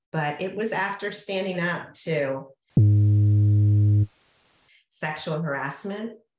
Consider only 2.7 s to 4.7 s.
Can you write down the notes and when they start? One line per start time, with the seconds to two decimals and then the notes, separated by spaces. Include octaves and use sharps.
2.77 G#2